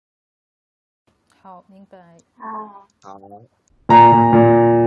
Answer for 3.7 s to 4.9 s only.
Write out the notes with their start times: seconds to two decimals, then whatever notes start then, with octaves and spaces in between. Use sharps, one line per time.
3.89 A#2 A#5
4.12 A#2
4.33 A#2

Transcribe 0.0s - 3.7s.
好明白啊，好，